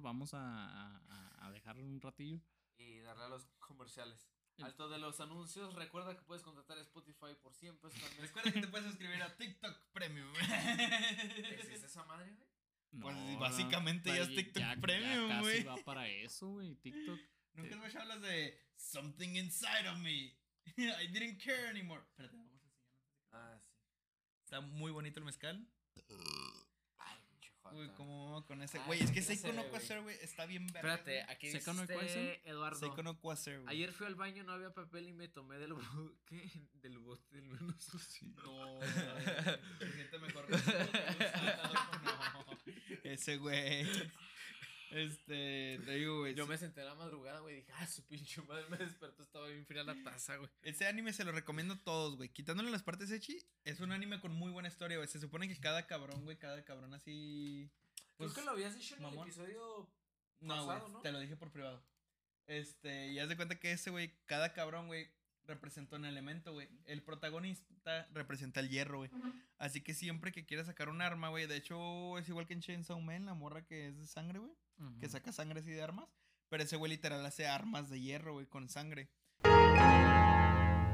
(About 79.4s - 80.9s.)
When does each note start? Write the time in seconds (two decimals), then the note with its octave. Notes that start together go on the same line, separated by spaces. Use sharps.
79.44 E2 G#2 G#4 A#4 A#5
79.76 F2 G#5 D#7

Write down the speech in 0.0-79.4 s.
Vamos a, a, a dejar un ratillo. Y darle a los comerciales. Alto de los anuncios, recuerda que puedes contratar a Spotify por 100 pesos al mes. Recuerda que te puedes suscribir a TikTok Premium. ¿Existe esa madre, güey? Pues, No, básicamente ya es TikTok Premium, Ya güey. casi va para eso, güey, TikTok. Nunca has escuchado las de Something Inside of Me. I didn't care anymore. Espérate, vamos a enseñar Ah, sí. Está muy bonito el mezcal. Uy, cómo con ese. Güey, es que ¿qué se Seiko no? Quasar, güey, está bien verga. Espérate, aquí ¿Seca no dice cuecen? Eduardo. Seiko no Quasar, güey. Ayer fui al baño, no había papel y me tomé del bo- ¿Qué? Del bote del menos sucio. No, se siente mejor. No, ese güey. Este, te digo, güey. Yo me senté en la madrugada, güey, dije, ah, su pinche madre me despertó, estaba bien fría la taza, güey. Ese anime se lo recomiendo a todos, güey. Quitándole las partes echi, es un anime con muy buena historia, güey. Se supone que cada cabrón, güey, cada cabrón así. Creo Pues, que lo habías dicho en mamón. el episodio No, güey, ¿no? te lo dije por privado. Este, y haz de cuenta que ese, güey, cada cabrón, güey, representa un elemento, güey. El protagonista representa el hierro, güey. Así que siempre que quieras sacar un arma, güey, de hecho es igual que en Chainsaw Man, la morra que es de sangre, güey. Que saca sangre así de armas. Pero ese güey literal hace armas de hierro, güey, con sangre.